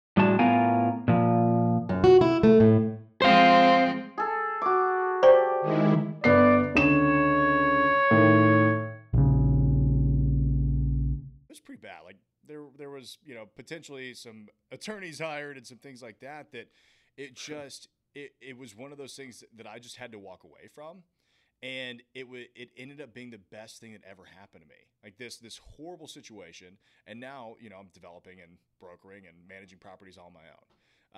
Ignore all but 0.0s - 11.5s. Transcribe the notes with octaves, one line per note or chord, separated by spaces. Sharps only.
A2 G3 G#3 D4 F#4 A5
A2 B3 F4 A#4 F5 G#5
A#2 F3
F#2
F#4
E4
A3
A2
F3 G#3 C4 C5 F5
G#4 A4
F#4 D6
G4 C5 D5 C#6
D#3 G#3 E4
G1 B3 D5 C7
C#2 D3 C#5 E7
A2 D#3
A#1 C#3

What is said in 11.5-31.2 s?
was pretty bad. Like there, there was you know potentially some attorneys hired and some things like that. That it just it it was one of those things that I just had to walk away from and it w- it ended up being the best thing that ever happened to me. Like this this horrible situation, and now you know I'm developing and brokering and managing properties on my own,